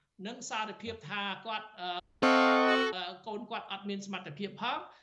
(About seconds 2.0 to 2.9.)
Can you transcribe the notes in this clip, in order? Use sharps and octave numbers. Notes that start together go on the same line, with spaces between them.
C4 A4 D#5 F5 F#5 C#6
F#4